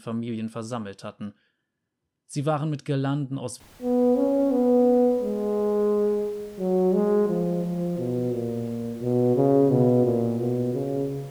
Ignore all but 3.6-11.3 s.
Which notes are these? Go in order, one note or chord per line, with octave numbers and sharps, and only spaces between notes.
B3
C#4
B3
G#3
F#3
G#3
F3
F3
B2
A#2
B2
C#3
B2
A#2
B2
C#3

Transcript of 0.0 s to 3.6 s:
Familien versammelt hatten. Sie waren mit Girlanden aus